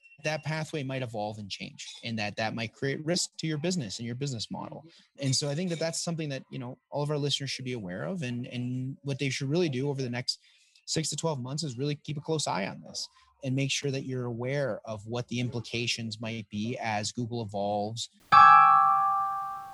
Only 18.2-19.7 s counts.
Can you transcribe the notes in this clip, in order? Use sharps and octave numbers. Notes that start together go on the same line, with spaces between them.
G5 G#5 C#6 D6 E6 G#6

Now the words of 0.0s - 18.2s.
that pathway might evolve and change and that that might create risk to your business and your business model. And so I think that that's something that, you know, all of our listeners should be aware of and and what they should really do over the next 6 to 12 months is really keep a close eye on this and make sure that you're aware of what the implications might be as Google evolves